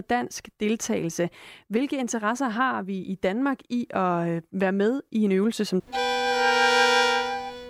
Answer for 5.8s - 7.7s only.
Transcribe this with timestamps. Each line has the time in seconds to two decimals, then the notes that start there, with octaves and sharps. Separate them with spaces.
5.92 B3 B4 G5
6.32 A#4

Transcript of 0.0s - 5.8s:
dansk deltagelse. Hvilke interesser har vi i Danmark i at øh, være med i en øvelse som